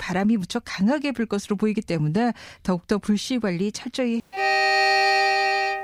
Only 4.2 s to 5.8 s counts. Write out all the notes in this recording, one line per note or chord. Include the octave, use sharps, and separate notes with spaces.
G4 D#5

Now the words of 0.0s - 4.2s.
바람이 무척 강하게 불 것으로 보이기 때문에 더욱더 불씨 관리 철저히